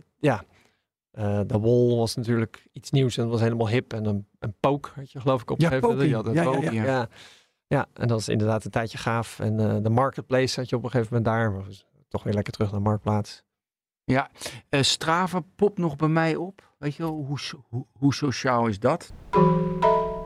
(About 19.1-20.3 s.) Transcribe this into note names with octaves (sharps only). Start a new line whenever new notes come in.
E3 F#3 F#4 G#4 B5
A4 D#5 E5 A#5 B5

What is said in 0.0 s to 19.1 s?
ja, eh, de wall was natuurlijk iets nieuws en dat was helemaal hip. En een, een poke had je geloof ik opgegeven. poking. Je had een Ja, ja, poke, ja. ja. Ja, en dat is inderdaad een tijdje gaaf. En eh, de marketplace had je op een gegeven moment daar. Maar toch weer lekker terug naar de marktplaats. Ja, eh, Strava popt nog bij mij op. Weet je wel, hoe, hoe, hoe sociaal is dat?